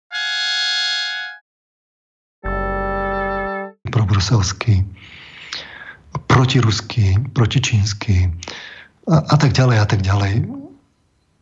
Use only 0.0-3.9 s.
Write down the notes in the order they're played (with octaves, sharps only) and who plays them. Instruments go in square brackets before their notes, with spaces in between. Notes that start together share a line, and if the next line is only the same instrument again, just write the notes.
[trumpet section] F5 F#5 G#5
[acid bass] F#1 [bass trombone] G3 [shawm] A4